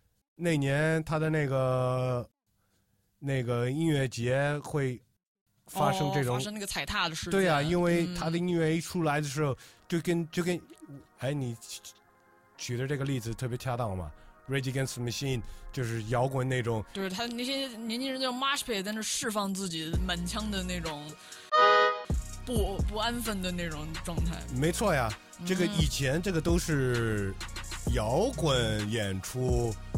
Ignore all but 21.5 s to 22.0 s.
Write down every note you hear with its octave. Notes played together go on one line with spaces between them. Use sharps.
G#4 B4 D#5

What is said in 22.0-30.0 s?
不不安分的那种状态。没错呀。这个嗯以前这个都是摇滚演出